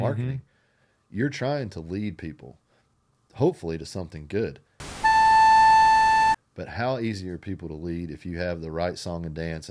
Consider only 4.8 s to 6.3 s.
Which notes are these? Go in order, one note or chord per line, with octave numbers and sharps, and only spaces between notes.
A5